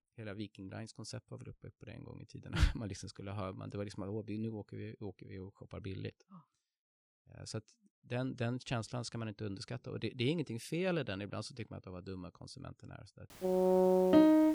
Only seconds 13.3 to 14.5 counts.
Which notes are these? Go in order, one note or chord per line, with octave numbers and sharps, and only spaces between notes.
F#3
D#4